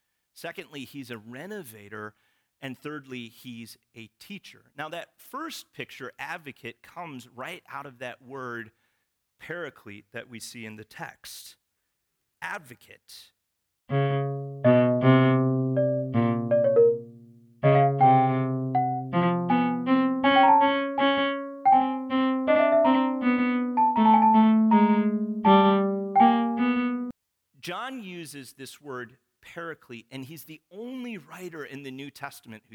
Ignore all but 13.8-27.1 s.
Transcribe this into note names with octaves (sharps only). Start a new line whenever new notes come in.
C#3
B2 D#5
C3
D5
A#2
D5
C#5
A#4
C#3 D#5
F5
C3 G5
F#5
F3
B3 G#5
C4
C#4 G#5
G5
A#5
A5
C#4
C#4 G#5
G5
C4 G#5
C4
D4 D#5
E5
E5
C4 A#5
B3
A5
A3 A#5
A5
G#5
A5
A3
G#3 A#5
G3 A5
G5
A#3 G#5
B3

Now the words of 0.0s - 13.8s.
Secondly, he's a renovator. And thirdly, he's a teacher. Now, that first picture, advocate, comes right out of that word paraclete that we see in the text advocate.